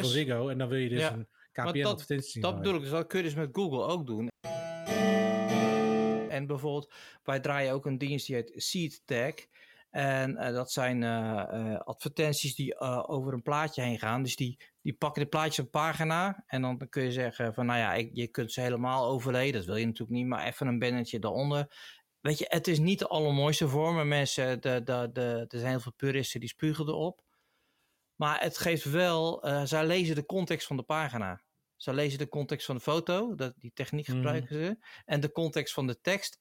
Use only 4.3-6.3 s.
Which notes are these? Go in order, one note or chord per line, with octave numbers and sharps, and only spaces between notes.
E3
A2 G3 A3 D#4 G4
A2 D3 F3 A3 D4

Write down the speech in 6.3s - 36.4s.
En bijvoorbeeld, wij draaien ook een dienst die heet Seed Tag. En uh, dat zijn uh, uh, advertenties die over een plaatje heen gaan. Dus die, die pakken de plaatjes op pagina. En dan kun je zeggen van nou ja, ik, je kunt ze helemaal overleden. Dat wil je natuurlijk niet, maar even een bannetje daaronder. Weet je, het is niet de allermooiste vorm. Maar mensen, de, de, de, er zijn heel veel puristen die spugen erop. Maar het geeft wel, zij lezen de context van de pagina. Ze lezen de context van de foto, dat, die techniek gebruiken mm. ze. En de context van de tekst.